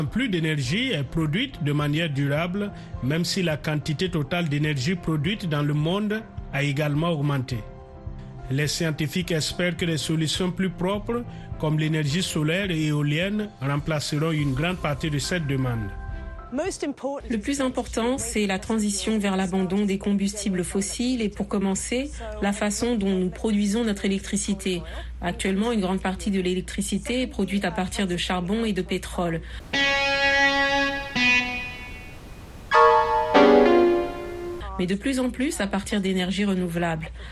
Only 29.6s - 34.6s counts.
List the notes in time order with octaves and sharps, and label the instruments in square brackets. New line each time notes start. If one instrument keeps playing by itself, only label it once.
[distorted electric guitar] C#4
B3
[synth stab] A#4 D#5 A5 B5 C#6 G#6
G3 B3 C#4 D4 G4 G#4
F4